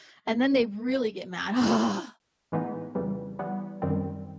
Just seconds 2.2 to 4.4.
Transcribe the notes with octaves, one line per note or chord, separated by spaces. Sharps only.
A2 E3 G#3 B3 D#4
F2 C#3 E3 G3
E3 G3 B3
F#2 D#3 G3 C4